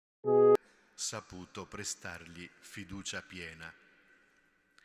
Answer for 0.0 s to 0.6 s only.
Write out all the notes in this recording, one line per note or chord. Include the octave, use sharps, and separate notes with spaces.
B2 G#4